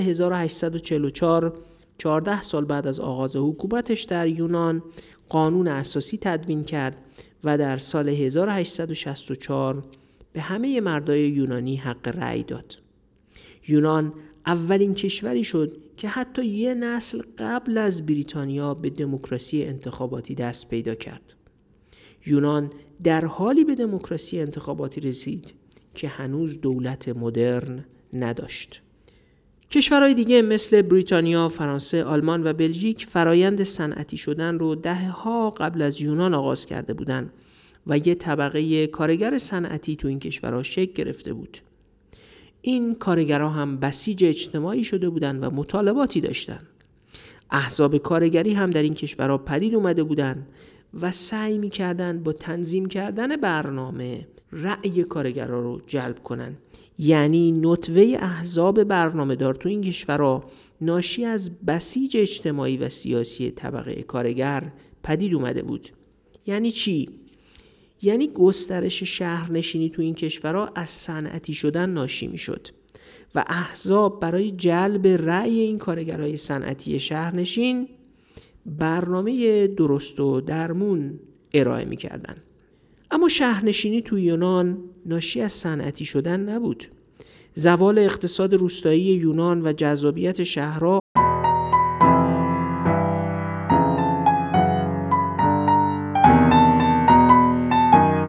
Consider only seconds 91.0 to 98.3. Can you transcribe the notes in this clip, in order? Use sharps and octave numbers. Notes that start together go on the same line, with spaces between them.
E2 B2 B5
A#5
B5
F2 C3 E3 B5
G2 E3
F2 C#3 E3 A#5
A5
G#5
F#2 C#3 E3 F#5
B5
G2 D3 A#5
A#5
G5
E2 C3 D#3 G#5
A5
A5
E2 B2 A#5
B5
A5
F#2 D#3 G#5